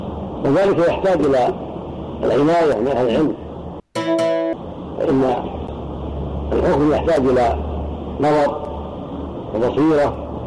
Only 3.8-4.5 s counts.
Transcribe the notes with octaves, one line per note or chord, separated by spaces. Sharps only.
E3 E4 C#5
E5
E3 E4 E5
C#5